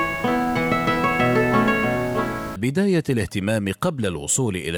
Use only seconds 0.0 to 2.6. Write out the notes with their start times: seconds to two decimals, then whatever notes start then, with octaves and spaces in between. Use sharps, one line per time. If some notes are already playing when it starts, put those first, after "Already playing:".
Already playing: E3 C#5
0.24 B3 E4
0.55 E3 F#5
0.72 E5
0.87 B3 E4 E5
1.04 C#5
1.19 B2 E5
1.35 A4
1.52 A3 C#4 E4
1.68 C#5
1.83 B2
2.15 A3 C#4 E4